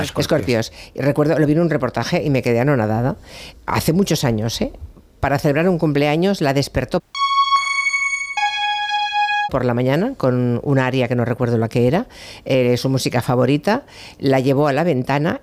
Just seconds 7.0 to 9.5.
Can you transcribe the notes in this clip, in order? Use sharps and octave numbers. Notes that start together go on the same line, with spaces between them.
C#6
C#7
G#5
G#5